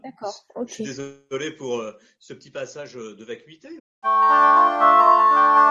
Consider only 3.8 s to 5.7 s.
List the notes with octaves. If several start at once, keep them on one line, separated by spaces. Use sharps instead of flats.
A3 G5
A#5
D4 A5
G5
F4
A3 E5
A#5
A3
A5
D4
G5
A5